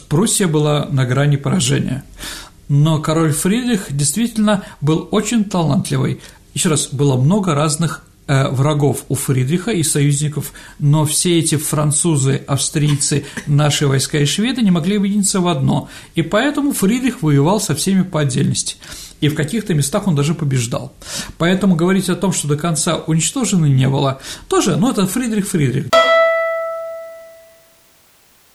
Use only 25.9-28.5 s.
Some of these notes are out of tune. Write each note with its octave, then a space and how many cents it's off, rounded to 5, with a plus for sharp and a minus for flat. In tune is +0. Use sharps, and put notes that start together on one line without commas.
E5 +0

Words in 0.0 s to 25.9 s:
Пруссия была на грани поражения. Но король Фридрих действительно был очень талантливый. Еще раз, было много разных врагов у Фридриха и союзников, но все эти французы, австрийцы, наши войска и шведы не могли объединиться в одно, и поэтому Фридрих воевал со всеми по отдельности и в каких-то местах он даже побеждал. Поэтому говорить о том, что до конца уничтожено не было, тоже, ну, это Фридрих Фридрих,